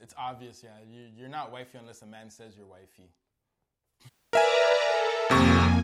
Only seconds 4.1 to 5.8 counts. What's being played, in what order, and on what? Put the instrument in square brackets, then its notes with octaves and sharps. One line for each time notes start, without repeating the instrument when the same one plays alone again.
[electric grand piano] A#4 E5 G#5 [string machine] B4 D5 A#5
[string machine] A4
[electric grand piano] G#1 C3 C#6 [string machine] F2 A#3 G#5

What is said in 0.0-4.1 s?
It's obvious, yeah. You, you're not wifey unless a man says you're wifey.